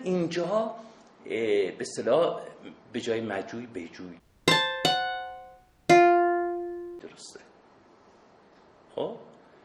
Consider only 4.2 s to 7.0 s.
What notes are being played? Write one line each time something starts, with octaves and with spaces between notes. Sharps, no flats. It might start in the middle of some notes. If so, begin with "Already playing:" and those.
C5 A5
F#5
F4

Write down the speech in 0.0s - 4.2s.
اینجا به اصطلاح به جای مجوی بجوی